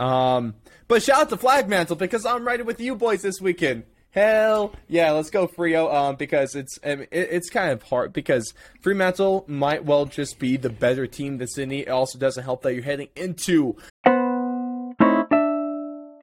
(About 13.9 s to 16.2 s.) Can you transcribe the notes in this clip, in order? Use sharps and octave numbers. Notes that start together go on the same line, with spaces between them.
B3 B4 C5 F#5
A3 C4 D#4 E4 C#5
D4 E5